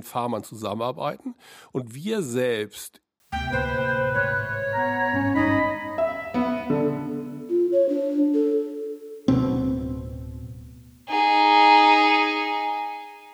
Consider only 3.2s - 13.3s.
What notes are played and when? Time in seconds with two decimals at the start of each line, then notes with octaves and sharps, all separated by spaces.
3.32 D2 C3 B3 G5
3.52 D2 A2 A#3 B4 C5
4.14 G#1 A2 C#5
4.74 B3 A#5
5.13 G1 G#2 C#4
5.35 G#1 G2 D#4 D#5 B5
5.98 E5
6.34 B3
6.70 D3
7.49 F4
7.72 C#5
7.89 D4
8.34 A4
9.28 D1 G1 B2 C4
11.09 D#4 G#4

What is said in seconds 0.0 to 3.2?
Farmern zusammenarbeiten. Und wir selbst